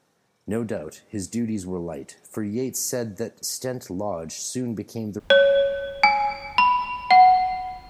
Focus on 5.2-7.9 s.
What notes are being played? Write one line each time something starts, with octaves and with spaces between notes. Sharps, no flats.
C#5
G#5
B5
F#5